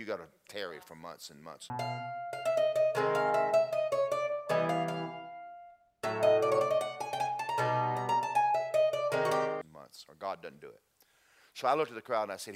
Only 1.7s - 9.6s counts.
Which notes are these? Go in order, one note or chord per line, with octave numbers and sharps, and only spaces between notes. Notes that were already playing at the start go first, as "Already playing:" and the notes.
Already playing: B2
F5
F5
E5
D#5
D#5
D#3 G#3 C4 D#4
F5
E5
E5
D#5
C#5
D5
E3 G3 B3 E4 D#5
F5
F5
A2 F#3 E5
D#5
D5
C#5
D5
D#5
F#5
G#5
G5
G#5
A5
A#5
B2 G3 B3 D#4
A#5
A#5
A5
G#5
E5
D#5
D5
D#3 G#3 C4 D#4
F#4
G4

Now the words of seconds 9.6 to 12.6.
and months, or God doesn't do it. So I looked at the crowd and I said,